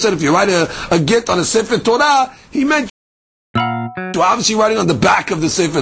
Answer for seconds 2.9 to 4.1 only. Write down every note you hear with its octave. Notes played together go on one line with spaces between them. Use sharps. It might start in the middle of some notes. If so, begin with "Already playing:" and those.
A#2 F5 F#5 A#5 B5 E6
F#3